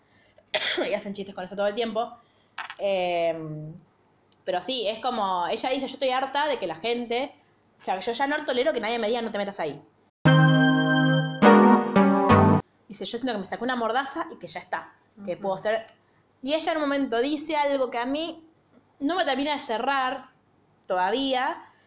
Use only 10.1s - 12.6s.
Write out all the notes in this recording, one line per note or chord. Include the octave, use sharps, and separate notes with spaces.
D#3 C4 G6
G#3 A#3 B3 D4 F#4 A#4
G3 C#4
G2 D#3 A3 B3